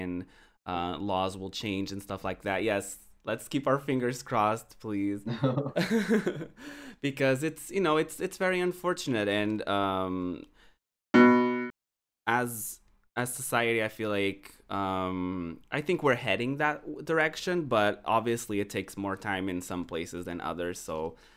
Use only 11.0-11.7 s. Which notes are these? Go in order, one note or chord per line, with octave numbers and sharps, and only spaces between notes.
B2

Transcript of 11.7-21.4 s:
as as society i feel like um i think we're heading that direction but obviously it takes more time in some places than others so